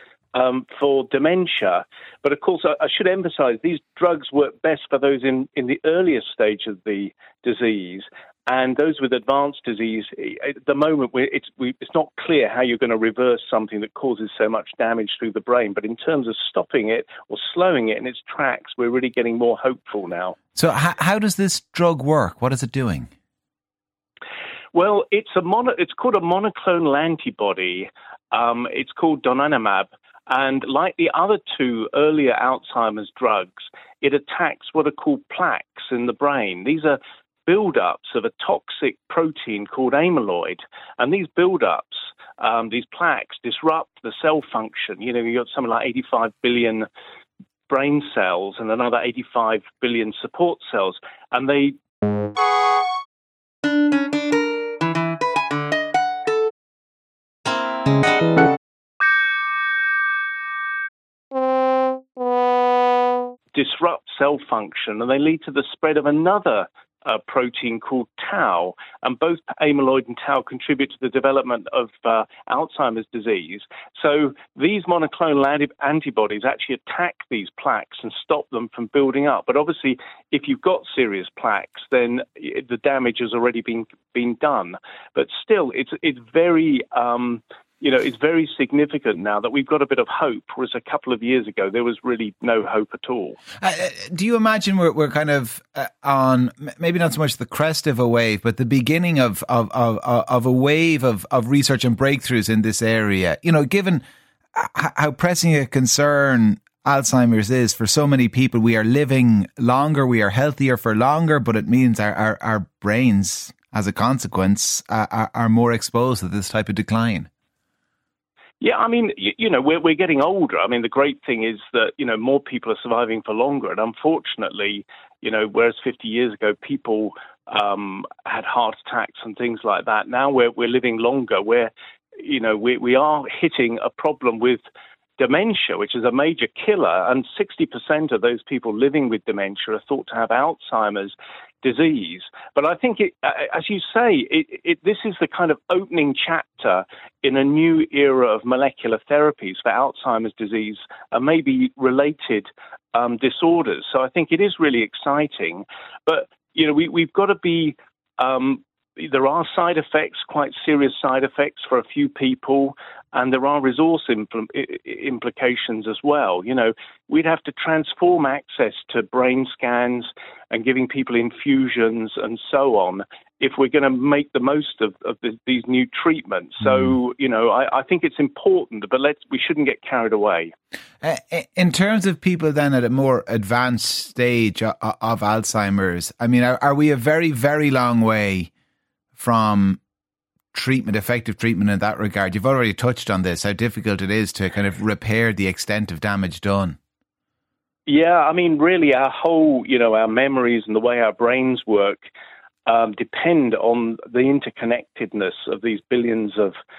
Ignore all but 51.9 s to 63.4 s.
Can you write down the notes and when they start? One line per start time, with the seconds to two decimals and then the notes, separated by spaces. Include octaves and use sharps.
52.02 G#2
52.37 G#4 B4 F#5 C#6
53.64 D4
53.92 C#4
54.13 D4
54.32 A#4
54.81 E3
54.95 E3
55.21 B4
55.36 G#5
55.51 D3
55.72 D#5
55.94 F#5
56.27 A4
57.45 A#3 C4 E4
57.86 C#3 G#3
58.03 G3 D4 D#5 F#5
58.21 E3
58.36 C#3 A4 F#5
59.00 D6 G6 A#6 C#7
61.33 C4
62.18 B3